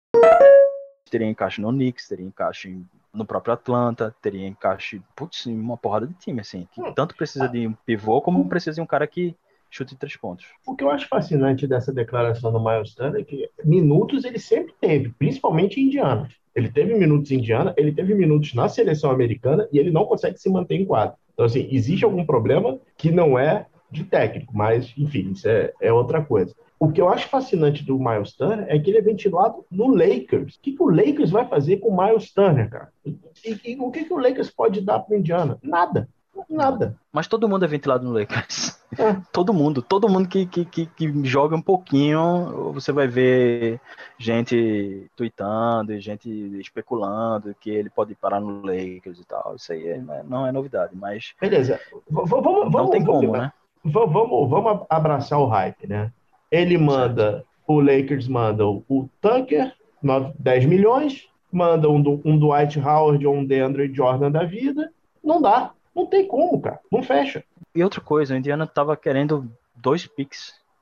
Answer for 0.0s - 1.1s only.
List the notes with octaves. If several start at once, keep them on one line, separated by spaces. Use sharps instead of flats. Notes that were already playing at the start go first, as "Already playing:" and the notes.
A#4
E5
F5
C#5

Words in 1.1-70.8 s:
Teria encaixe no Knicks, teria encaixe no próprio Atlanta, teria encaixe, putz, uma porrada de time, assim, que hum. tanto precisa de um pivô como precisa de um cara que chute de três pontos. O que eu acho fascinante dessa declaração do Miles Turner é que minutos ele sempre teve, principalmente em Indiana. Ele teve minutos em Indiana, ele teve minutos na seleção americana e ele não consegue se manter em quadro. Então, assim, existe algum problema que não é de técnico, mas, enfim, isso é, é outra coisa. O que eu acho fascinante do Miles Turner é que ele é ventilado no Lakers. O que, que o Lakers vai fazer com o Miles Turner, cara? E, e o que, que o Lakers pode dar para o Indiana? Nada. Nada. Mas todo mundo é ventilado no Lakers. É. Todo mundo, todo mundo que, que, que, que, joga um pouquinho, você vai ver gente tweetando, gente especulando que ele pode parar no Lakers e tal. Isso aí é, não é novidade, mas. Beleza. V vamos, não tem como, né? Vamos, vamos abraçar o hype, né? Ele manda, certo. o Lakers manda o Tucker, 9, 10 milhões, manda um, um Dwight Howard ou um DeAndre Jordan da vida. Não dá. Não tem como, cara. Não fecha. E outra coisa, o Indiana tava querendo dois picks